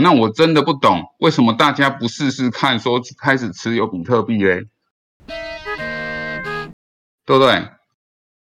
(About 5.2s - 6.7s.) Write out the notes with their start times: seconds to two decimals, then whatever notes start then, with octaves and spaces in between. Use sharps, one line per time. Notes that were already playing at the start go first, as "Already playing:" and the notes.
5.29 D#4 E5
5.65 G#4 B5
5.78 D#3 A#3 C5 D#5
6.44 D#2 G#4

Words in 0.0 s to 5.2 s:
那我真的不懂，为什么大家不试试看，说开始持有比特币嘞？